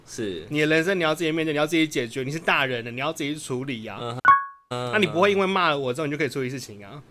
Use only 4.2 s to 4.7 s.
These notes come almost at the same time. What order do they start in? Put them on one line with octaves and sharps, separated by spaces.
F#6 C#6 G#6